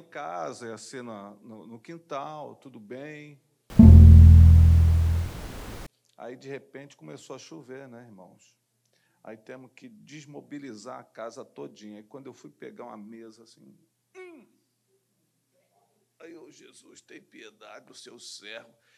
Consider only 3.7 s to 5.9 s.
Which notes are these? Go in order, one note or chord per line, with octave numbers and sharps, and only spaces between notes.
E1 A3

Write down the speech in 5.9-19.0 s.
Aí, de repente, começou a chover, né, irmãos? Aí temos que desmobilizar a casa todinha. E quando eu fui pegar uma mesa, assim, Oh, Jesus, tem piedade do seu servo.